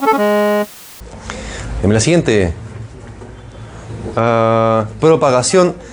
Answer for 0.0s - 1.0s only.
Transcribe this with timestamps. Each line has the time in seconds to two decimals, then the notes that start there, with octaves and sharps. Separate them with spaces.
0.01 C#4
0.06 A4
0.12 C#4
0.17 G#3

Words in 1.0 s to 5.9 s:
En la siguiente, Ah, propagación,